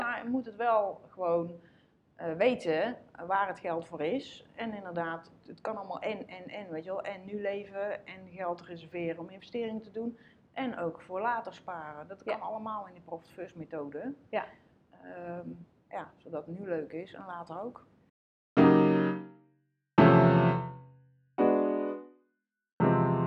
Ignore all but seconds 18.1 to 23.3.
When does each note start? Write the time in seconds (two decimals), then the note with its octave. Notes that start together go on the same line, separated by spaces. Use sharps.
18.57 C#3 F#3 A#3 D#4 G4
19.98 E2 C3 F3 A3 C#4
21.38 G#3 B3 D4 F#4
22.80 E2 C3 F3 G#3 C4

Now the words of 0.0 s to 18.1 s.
Maar je moet het wel gewoon weten waar het geld voor is. En inderdaad, het kan allemaal en, en, en, weet je wel. En nu leven en geld reserveren om investeringen te doen. En ook voor later sparen. Dat kan Ja. allemaal in die Profit First methode. Ja. Ehm, ja, zodat het nu leuk is en later ook.